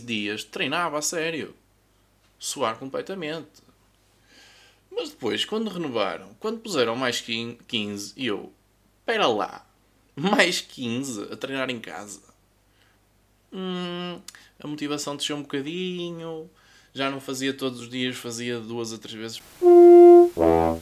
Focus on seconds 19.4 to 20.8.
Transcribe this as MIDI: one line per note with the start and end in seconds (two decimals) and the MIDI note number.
19.63 20.21 65
20.37 20.69 40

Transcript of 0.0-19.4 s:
dias, treinava a sério suar completamente. Mas depois, quando renovaram, quando puseram mais 15, e eu, espera lá, mais 15 a treinar em casa. Hum, a motivação desceu um bocadinho, já não fazia todos os dias, fazia duas a três vezes